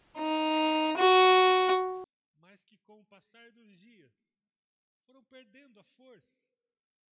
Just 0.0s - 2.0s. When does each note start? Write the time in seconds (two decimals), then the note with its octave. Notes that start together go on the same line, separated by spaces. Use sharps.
0.18 D#4
0.98 F#4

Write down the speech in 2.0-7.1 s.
mas que com o passar dos dias foram perdendo a força,